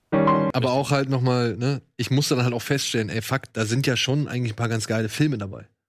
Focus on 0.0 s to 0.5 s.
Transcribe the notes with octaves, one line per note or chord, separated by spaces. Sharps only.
D#3 G3 C#4
C6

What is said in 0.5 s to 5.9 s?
Aber auch halt nochmal, ne, ich musste dann halt auch feststellen, ey, fuck, da sind ja schon eigentlich ein paar ganz geile Filme dabei.